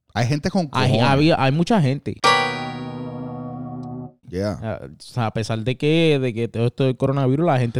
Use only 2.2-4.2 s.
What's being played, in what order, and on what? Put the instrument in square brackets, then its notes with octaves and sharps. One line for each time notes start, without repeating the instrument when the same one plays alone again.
[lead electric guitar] D#2 B2 [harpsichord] A#4 C#5 [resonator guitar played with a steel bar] B4 G5 [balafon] D6